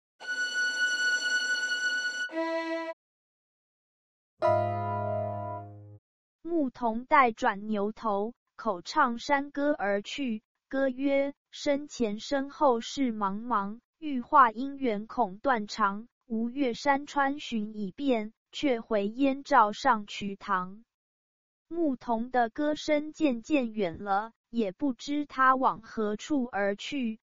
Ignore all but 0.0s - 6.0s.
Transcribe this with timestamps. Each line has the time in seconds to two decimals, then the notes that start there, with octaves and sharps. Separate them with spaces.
0.24 F#6
2.32 E4
4.42 G#2 F4 D#5 E5 B5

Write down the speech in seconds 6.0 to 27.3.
牧童带转牛头，口唱山歌而去。歌曰：身前身后事茫茫，欲化姻缘恐断肠。吴越山川寻已遍，却回燕赵上瞿塘。牧童的歌声渐渐远了，也不知他往何处而去。